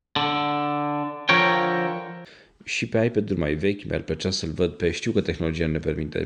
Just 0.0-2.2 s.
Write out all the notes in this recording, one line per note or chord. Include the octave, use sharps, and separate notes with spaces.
D3
D3 F3 A#4 C#5 G5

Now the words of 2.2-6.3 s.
și pe iPad-uri mai vechi, mi-ar plăcea să-l văd pe, știu că tehnologia ne permite,